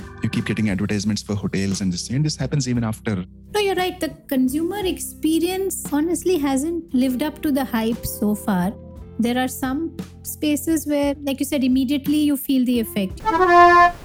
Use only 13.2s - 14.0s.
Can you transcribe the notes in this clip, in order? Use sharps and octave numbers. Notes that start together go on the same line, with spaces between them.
A4
E4
F#4
F4